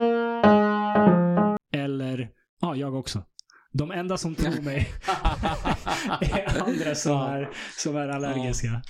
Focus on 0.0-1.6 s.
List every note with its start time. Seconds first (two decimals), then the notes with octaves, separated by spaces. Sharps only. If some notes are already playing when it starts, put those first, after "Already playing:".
Already playing: A#3
0.44 G#3
0.95 G#3
1.07 F3
1.37 G#3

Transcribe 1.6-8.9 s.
eller ja, jag också. De enda som tror mig är andra som, Ja. är, som är allergiska.